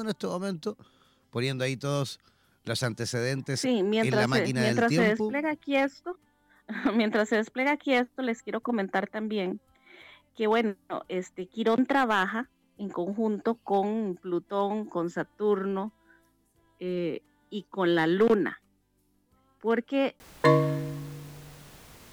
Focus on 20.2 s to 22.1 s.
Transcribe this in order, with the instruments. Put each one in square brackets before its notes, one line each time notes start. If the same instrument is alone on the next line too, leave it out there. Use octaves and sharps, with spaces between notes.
[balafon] D3 C#4 E4 D#5 C#6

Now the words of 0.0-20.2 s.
en este momento, poniendo ahí todos los antecedentes en la máquina del tiempo. Se despliega aquí esto, mientras se despliega aquí esto, les quiero comentar también que bueno, este Quirón trabaja en conjunto con Plutón, con Saturno eh, y con la Luna porque